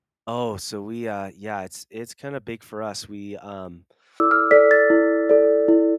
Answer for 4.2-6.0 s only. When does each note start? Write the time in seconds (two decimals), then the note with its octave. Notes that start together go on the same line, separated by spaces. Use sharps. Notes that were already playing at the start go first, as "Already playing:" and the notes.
Already playing: E4 A4 D5 D6 E6
4.31 F6
4.51 A4 D5 B6
4.71 A6
4.90 E4
5.29 A4 D5
5.68 E4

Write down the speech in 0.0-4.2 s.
Oh, so we uh yeah, it's it's kind of big for us. We um